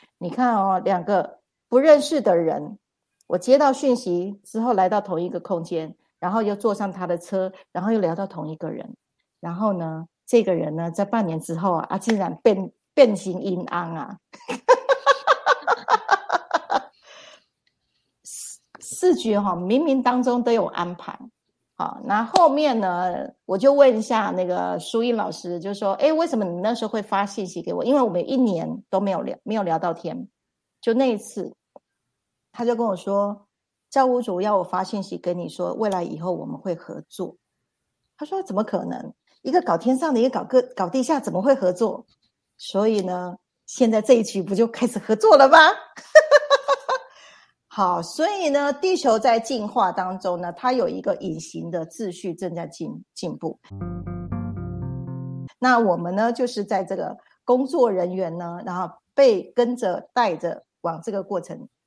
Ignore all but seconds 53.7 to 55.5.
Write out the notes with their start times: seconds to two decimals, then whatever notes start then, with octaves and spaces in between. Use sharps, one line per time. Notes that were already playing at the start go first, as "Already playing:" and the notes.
Already playing: G2
53.81 G1 F3
54.06 G1 F3
54.32 G2 F3 A#3
54.57 C2 F3
54.82 C3
55.07 C3